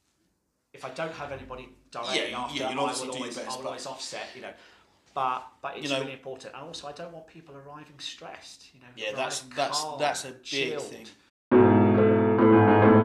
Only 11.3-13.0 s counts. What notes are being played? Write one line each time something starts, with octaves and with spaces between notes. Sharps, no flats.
G#2 B2 B3 E4 A4 C5
B3 E4 A4 C5
A2 B3 E4 A4 C5
G#2
G#2
A2 B3 E4 A4 C5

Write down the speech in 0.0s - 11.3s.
if I don't have anybody directly Yeah, after, yeah, I will obviously do your always, best, I will always offset, you know. But but it's You know- really important, and also I don't want people arriving stressed. You know, Yeah, that's- that's- calm, that's a big chilled, thing.